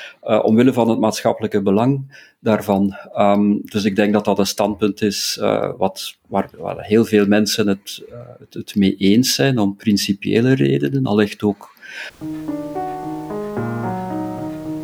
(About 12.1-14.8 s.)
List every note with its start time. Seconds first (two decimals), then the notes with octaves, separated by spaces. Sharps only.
12.21 D#3
12.48 D4
12.75 F#4
13.03 D#3
13.30 G#3
13.57 A#2
13.83 F#3
14.10 D#4
14.38 D#3
14.65 D#3